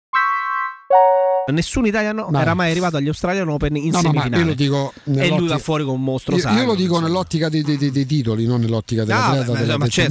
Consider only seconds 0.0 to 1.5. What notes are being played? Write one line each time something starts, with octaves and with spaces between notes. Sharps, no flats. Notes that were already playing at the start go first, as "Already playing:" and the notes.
C6 C#6 E6 G6 B6
C#5 F#5 A#5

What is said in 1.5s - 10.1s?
E nessun italiano Ma- era mai arrivato agli Australian Open in No, no, semifinale. io lo dico e lui va fuori con un mostro Io, sacro. io lo dico insomma. nell'ottica dei, dei- dei- dei titoli, non nell'ottica Ah, dell'atleta, beh, della- ma del certo,